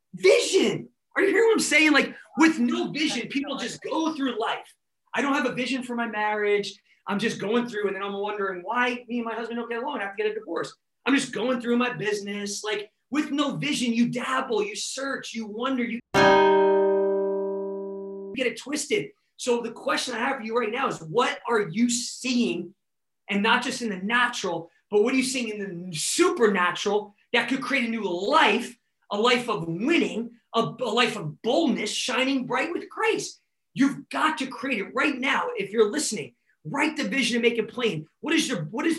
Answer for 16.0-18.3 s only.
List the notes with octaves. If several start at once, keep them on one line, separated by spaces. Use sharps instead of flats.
G3 D#4 G#5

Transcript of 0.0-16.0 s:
vision. Are you hearing what I'm saying? Like, with no vision, people just go through life I don't have a vision for my marriage. I'm just going through, and then I'm wondering why me and my husband don't get along. I have to get a divorce. I'm just going through my business. Like with no vision, you dabble, you search, you wonder, you